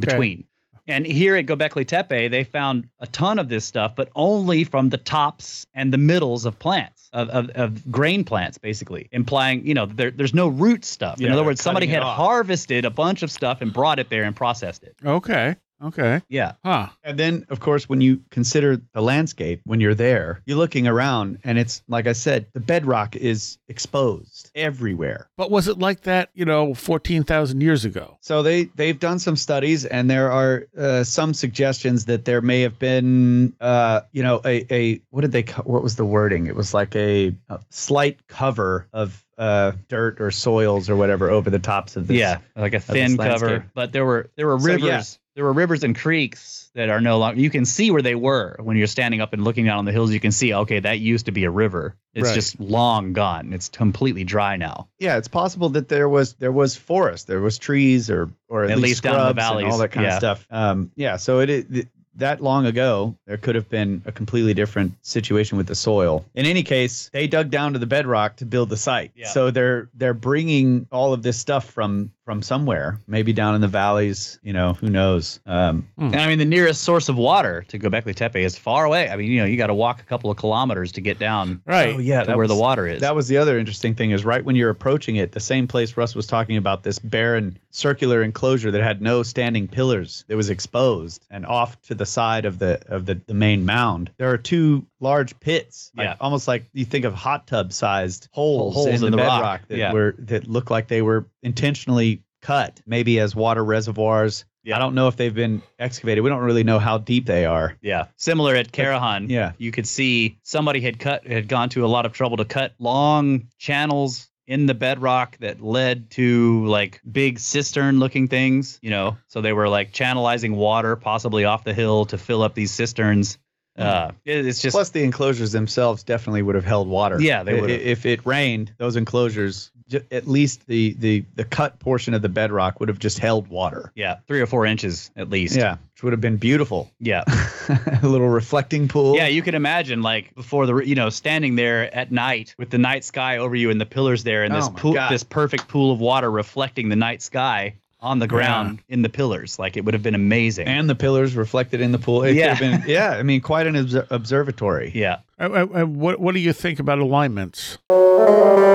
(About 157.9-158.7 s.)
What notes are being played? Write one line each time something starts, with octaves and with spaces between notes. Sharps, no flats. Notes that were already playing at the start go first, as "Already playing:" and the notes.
Already playing: F#3
A3
G#3
G3
G3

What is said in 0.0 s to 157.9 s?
between and here at Göbekli Tepe, they found a ton of this stuff, but only from the tops and the middles of plants, of, of, of grain plants, basically, implying, you know, there, there's no root stuff. Yeah, In other words, somebody had off. harvested a bunch of stuff and brought it there and processed it. Okay. Okay. Yeah. Huh. And then, of course, when you consider the landscape, when you're there, you're looking around, and it's like I said, the bedrock is exposed everywhere. But was it like that, you know, 14,000 years ago? So they they've done some studies, and there are uh, some suggestions that there may have been, uh, you know, a, a what did they what was the wording? It was like a, a slight cover of uh, dirt or soils or whatever over the tops of this. yeah. Like a thin cover. But there were there were So, rivers. yeah. There were rivers and creeks that are no longer. You can see where they were when you're standing up and looking down on the hills. You can see, okay, that used to be a river. It's Right. just long gone. It's completely dry now. yeah, it's possible that there was there was forest, there was trees, or or at, At least, least down the and all that kind yeah. of stuff. Um, yeah, so it, it that long ago, there could have been a completely different situation with the soil. In any case, they dug down to the bedrock to build the site. Yeah. So they're they're bringing all of this stuff from from somewhere, maybe down in the valleys. You know, who knows? Um, And I mean, the nearest source of water to Göbekli Tepe is far away. I mean, you know, you got to walk a couple of kilometers to get down Right. Oh, yeah, to where the water is. That was the other interesting thing is right when you're approaching it, the same place Russ was talking about this barren circular enclosure that had no standing pillars that was exposed and off to the side of the of the, the main mound. There are two large pits, like, Yeah. almost like you think of hot tub sized holes, Holes in, in the, the rock, bedrock that yeah. were that look like they were intentionally cut, maybe as water reservoirs. Yeah. I don't know if they've been excavated. We don't really know how deep they are. yeah, similar at Karahan. Yeah. you could see somebody had cut had gone to a lot of trouble to cut long channels in the bedrock that led to like big cistern looking things. You know, so they were like channelizing water possibly off the hill to fill up these cisterns. Uh, it- it's just Plus, the enclosures themselves definitely would have held water. Yeah, they would've. If it rained, those enclosures, at least the, the the cut portion of the bedrock would have just held water. yeah, three or four inches at least. Yeah, which would have been beautiful. yeah. a little reflecting pool. Yeah, you can imagine like before the you know standing there at night with the night sky over you and the pillars there and Oh this pool, God. this perfect pool of water reflecting the night sky on the ground in the pillars. Like it would have been amazing. and the pillars reflected in the pool. It Yeah. been, yeah. I mean, quite an obser- observatory. yeah, Uh, uh, uh, what What do you think about alignments?